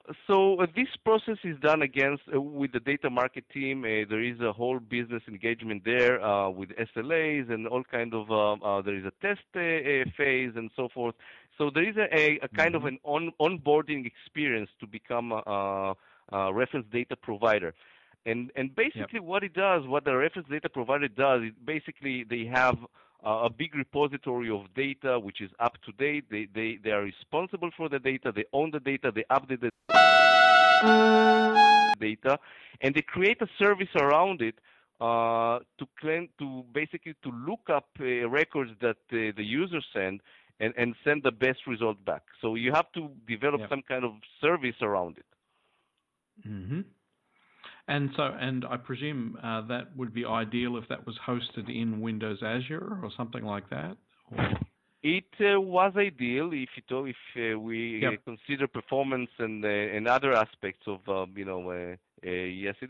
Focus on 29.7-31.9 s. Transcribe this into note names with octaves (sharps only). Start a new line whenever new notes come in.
E5 F#5
A3 F#5
G#5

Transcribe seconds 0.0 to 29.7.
So uh, this process is done against uh, with the data market team. Uh, there is a whole business engagement there uh, with SLAs and all kind of. there is a test phase and so forth. So there is a, a kind mm-hmm. of an on, onboarding experience to become a, a reference data provider. And and basically yep. what it does, what the reference data provider does, is basically they have uh, a big repository of data which is up to date. They, they, they are responsible for the data, they own the data, they update the